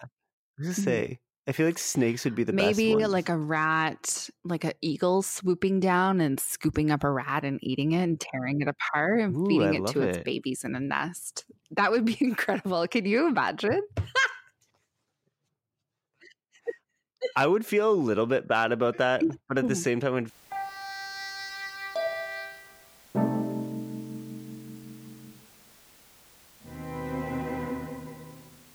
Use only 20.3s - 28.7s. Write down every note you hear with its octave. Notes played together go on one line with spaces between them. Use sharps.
G4 G5
G4 E5
C3 G3 A3 D#4 A4
D#2 B2 C4 B4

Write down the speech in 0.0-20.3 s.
I was gonna Mhm. say, I feel like snakes would be the Maybe like a rat, like an eagle swooping down and scooping up a rat and eating it and tearing it apart and Ooh, feeding I it to love its babies in a nest. That would be incredible. Can you imagine? I would feel a little bit bad about that, but at the same time, I'd